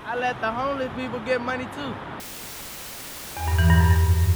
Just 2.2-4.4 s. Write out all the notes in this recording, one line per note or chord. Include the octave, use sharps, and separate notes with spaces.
E2
G2
E3
G2
F#2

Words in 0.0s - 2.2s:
I let the homeless people get money too.